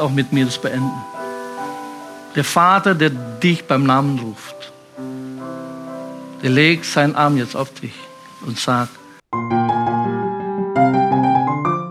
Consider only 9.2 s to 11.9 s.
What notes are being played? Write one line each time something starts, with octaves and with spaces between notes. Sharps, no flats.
A#2 C6
A#2 G5
A#2 G#5
A#2 G#5
G3
G3
G3
G3
C3 F5
G3 G5
C3 G#5
G5
C3
G#5
D3 C6
F3 D6